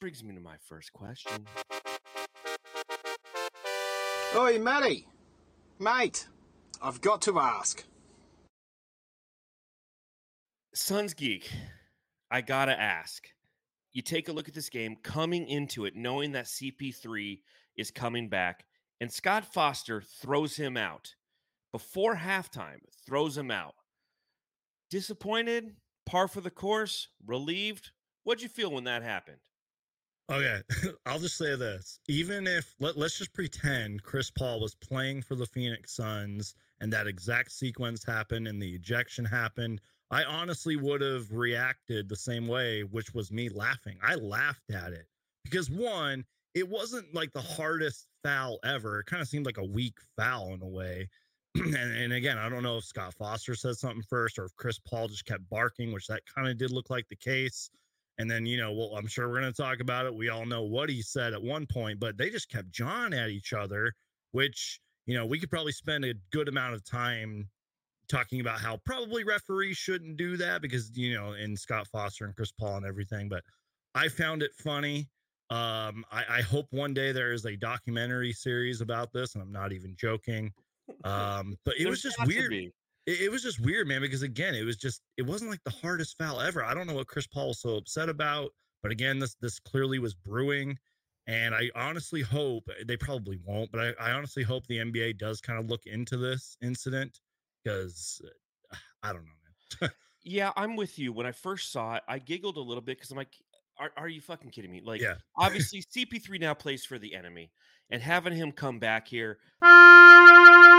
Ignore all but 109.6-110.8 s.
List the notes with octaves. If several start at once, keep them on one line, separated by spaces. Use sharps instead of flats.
F4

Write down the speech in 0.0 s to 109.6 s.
brings me to my first question. Oi, Matty. Mate, I've got to ask. Suns Geek, I gotta ask you take a look at this game coming into it, knowing that CP3 is coming back, and Scott Foster throws him out before halftime, throws him out. Disappointed, par for the course, relieved. What'd you feel when that happened? Oh, okay, I'll just say this. Even if let, let's just pretend Chris Paul was playing for the Phoenix Suns and that exact sequence happened and the ejection happened, I honestly would have reacted the same way, which was me laughing. I laughed at it because one, it wasn't like the hardest foul ever. It kind of seemed like a weak foul in a way. and, and again, I don't know if Scott Foster said something first or if Chris Paul just kept barking, which that kind of did look like the case. And then, you know, well, I'm sure we're going to talk about it. We all know what he said at one point, but they just kept John at each other, which, you know, we could probably spend a good amount of time talking about how probably referees shouldn't do that because, you know, in Scott Foster and Chris Paul and everything. But I found it funny. Um, I, I hope one day there is a documentary series about this, and I'm not even joking. Um, but it was just weird it, it, was just weird, man, because again, it was just it wasn't like the hardest foul ever. I don't know what Chris Paul was so upset about, but again, this this clearly was brewing. And I honestly hope they probably won't, but I, I honestly hope the NBA does kind of look into this incident because uh, I don't know, man. yeah, I'm with you. When I first saw it, I giggled a little bit because I'm like, are, are you fucking kidding me? Like, yeah. obviously, CP3 now plays for the enemy, and having him come back here,